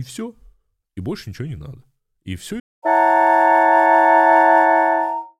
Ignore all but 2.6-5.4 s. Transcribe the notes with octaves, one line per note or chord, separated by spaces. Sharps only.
E4 C#5 F#5 A5 A#5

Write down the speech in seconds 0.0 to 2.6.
все, и больше ничего не надо. И все